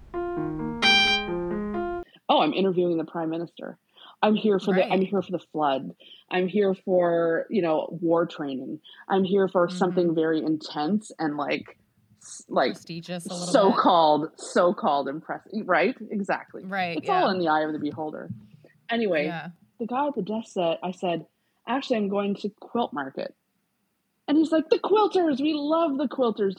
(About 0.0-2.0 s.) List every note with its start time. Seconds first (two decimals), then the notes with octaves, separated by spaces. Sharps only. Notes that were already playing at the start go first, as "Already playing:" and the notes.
0.14 F4
0.37 D#3
0.59 A#3
0.82 G#3 G5
1.05 G#3
1.28 F3
1.51 G#3
1.74 F4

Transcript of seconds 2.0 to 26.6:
Oh, I'm interviewing the prime minister. I'm here for the, I'm here for the flood. I'm here for, you know, war training. I'm here for Mhm. something very intense and like, like Prestigious a little so bit. called, so called impressive. Right? Exactly. Right. It's yeah. all in the eye of the beholder. Anyway, yeah. the guy at the desk said, I said, actually, I'm going to quilt market. And he's like, the quilters, we love the quilters.